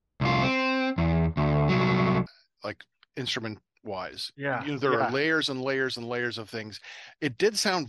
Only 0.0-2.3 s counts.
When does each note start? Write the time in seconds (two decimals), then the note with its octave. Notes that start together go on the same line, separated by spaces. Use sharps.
0.21 C2 F4
0.42 C4
0.98 E2
1.37 D2
1.69 C2 F#3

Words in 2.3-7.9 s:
like instrument wise Yeah, you know there yeah. are layers and layers and layers of things it did sound